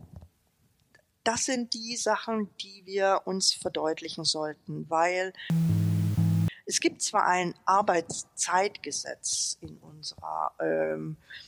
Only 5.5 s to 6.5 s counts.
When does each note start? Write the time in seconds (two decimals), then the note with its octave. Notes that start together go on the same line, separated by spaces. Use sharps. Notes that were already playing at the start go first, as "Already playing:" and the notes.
Already playing: E3
5.69 G#2
6.17 G#2 E3